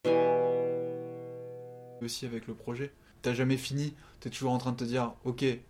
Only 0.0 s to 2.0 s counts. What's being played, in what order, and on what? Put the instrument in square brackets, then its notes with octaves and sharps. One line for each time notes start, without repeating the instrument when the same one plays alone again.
[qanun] B2 E3 G3 G#5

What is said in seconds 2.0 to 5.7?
aussi avec le projet. T'as jamais fini, t'es toujours en train de te dire, ok,